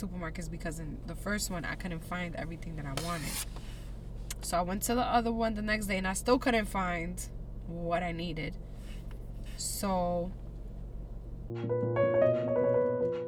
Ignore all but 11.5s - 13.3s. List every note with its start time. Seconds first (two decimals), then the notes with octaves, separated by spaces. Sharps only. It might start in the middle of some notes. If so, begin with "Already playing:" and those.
Already playing: A#2
11.64 A#2
11.69 B4
11.83 A#2
11.96 C#5
12.03 A#2
12.14 C#5
12.21 B2 D#5
12.42 B2
12.48 C#5
12.56 B4
12.61 B2 C#5
12.74 B4
12.81 B2
13.01 F3 B4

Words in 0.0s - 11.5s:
supermarkets because in the first one I couldn't find everything that I wanted. So I went to the other one the next day and I still couldn't find what I needed. So